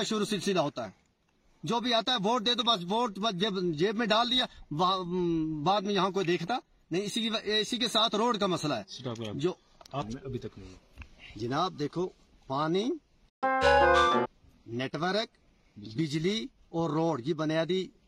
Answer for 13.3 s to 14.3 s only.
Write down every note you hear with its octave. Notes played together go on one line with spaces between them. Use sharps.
C4
D2 B4 C#5 G#5
F3 B4 C5
D6
B2 A#3 D5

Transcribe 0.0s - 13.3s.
شروع سلسلہ ہوتا ہے۔ جو بھی آتا ہے ووٹ دے تو بس ووٹ جیب, میں ڈال دیا بعد میں یہاں کوئی دیکھتا۔ نہیں اسی اسی کے ساتھ روڈ کا مسئلہ ہے۔ جو ابھی تک نہیں۔ جناب دیکھو پانی